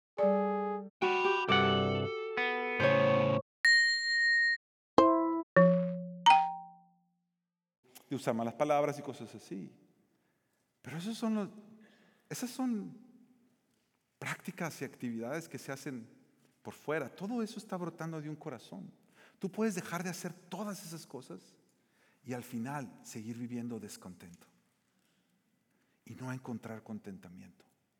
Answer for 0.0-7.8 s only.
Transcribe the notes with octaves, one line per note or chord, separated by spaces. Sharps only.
G3 G#4 A4 D5
F#4 G5 B5
G4
C2 G2 A4 F#5 D6
B3
A2 C#3 C5 C#5
A#6
E4 C5
F3
G5 A#5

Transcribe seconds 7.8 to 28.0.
usar malas palabras y cosas así. Pero son esas son prácticas y actividades que se hacen por fuera. Todo eso está brotando de un corazón. Tú puedes dejar de hacer todas esas cosas y al final seguir viviendo descontento y no encontrar contentamiento.